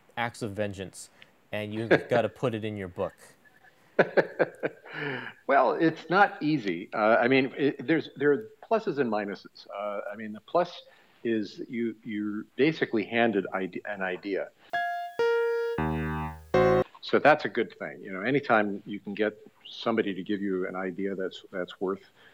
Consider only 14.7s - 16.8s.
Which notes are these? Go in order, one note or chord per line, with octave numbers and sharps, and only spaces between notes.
F5 G#6
A#4
D#2
A1 F#4 C5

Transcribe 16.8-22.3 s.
so that's a good thing. You know, anytime you can get somebody to give you an idea that's that's worth